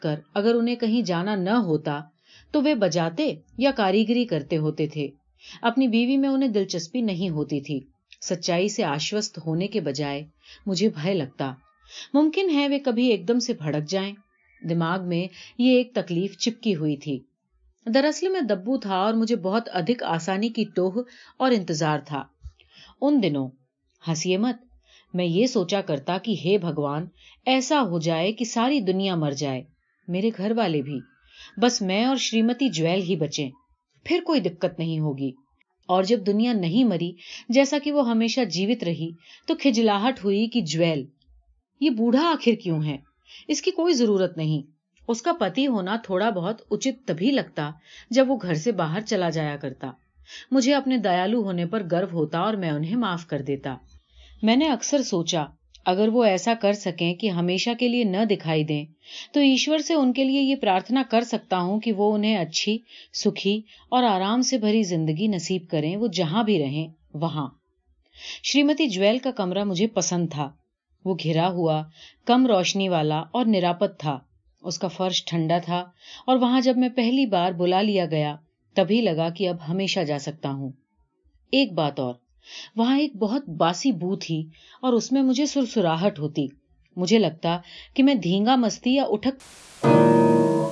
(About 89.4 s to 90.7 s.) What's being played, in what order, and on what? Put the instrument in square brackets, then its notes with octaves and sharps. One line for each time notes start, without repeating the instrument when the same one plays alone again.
[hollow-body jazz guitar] A#2 [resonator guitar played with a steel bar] D#3 G#3 [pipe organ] F#3 A3 E4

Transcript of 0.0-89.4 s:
کر اگر انہیں کہیں جانا نہ ہوتا تو وہ بجاتے یا کاریگری کرتے ہوتے تھے۔ اپنی بیوی میں انہیں دلچسپی نہیں ہوتی تھی۔ سچائی سے آشوست ہونے کے بجائے مجھے بھے لگتا، ممکن ہے وہ کبھی ایک دم سے بھڑک جائیں۔ دماغ میں یہ ایک تکلیف چپکی ہوئی تھی۔ دراصل میں دبو تھا اور مجھے بہت ادھک آسانی کی ٹوہ اور انتظار تھا۔ ان دنوں ہنسی مت۔ میں یہ سوچا کرتا کہ ہے بھگوان، ایسا ہو جائے کہ ساری دنیا مر جائے، میرے گھر والے بھی۔ بس میں اور شریمتی جویل ہی بچے پھر کوئی دقت نہیں ہوگی۔ اور جب دنیا نہیں مری، جیسا کہ وہ ہمیشہ جیوت رہی، تو کھجلاہٹ ہوئی کہ جویل، یہ بوڑھا آخر کیوں ہے؟ اس کی کوئی ضرورت نہیں۔ اس کا پتی ہونا تھوڑا بہت اچت تبھی لگتا جب وہ گھر سے باہر چلا جایا کرتا۔ مجھے اپنے دیالو ہونے پر گرو ہوتا اور میں انہیں معاف کر دیتا۔ میں نے اکثر سوچا، اگر وہ ایسا کر سکیں کہ ہمیشہ کے لیے نہ دکھائی دیں، تو ایشور سے ان کے لیے یہ پرارتھنا کر سکتا ہوں کہ وہ انہیں اچھی، سکھی اور آرام سے بھری زندگی نصیب کریں، وہ جہاں بھی رہیں، وہاں۔ شریمتی جویل کا کمرہ مجھے پسند تھا۔ وہ گھرا ہوا، کم روشنی والا اور نراپد تھا۔ اس کا فرش ٹھنڈا تھا اور وہاں جب میں پہلی بار بلا لیا گیا، تبھی لگا کہ اب ہمیشہ جا سکتا ہوں۔ ایک بات اور وہاں ایک بہت باسی بو تھی اور اس میں مجھے سرسراہٹ ہوتی۔ مجھے لگتا کہ میں دھینگا مستی یا اٹھک